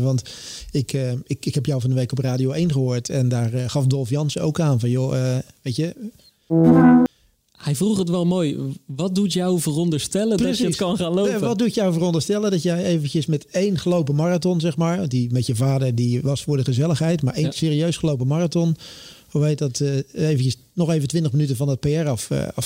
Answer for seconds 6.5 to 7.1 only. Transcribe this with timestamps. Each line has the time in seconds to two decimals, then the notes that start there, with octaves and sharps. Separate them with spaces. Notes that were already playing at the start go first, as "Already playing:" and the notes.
Already playing: E3
6.65 B3
6.72 C4
6.81 B3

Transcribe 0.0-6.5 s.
Want ik, uh, ik, ik heb jou van de week op Radio 1 gehoord en daar uh, gaf Dolf Jansen ook aan van, joh, weet je,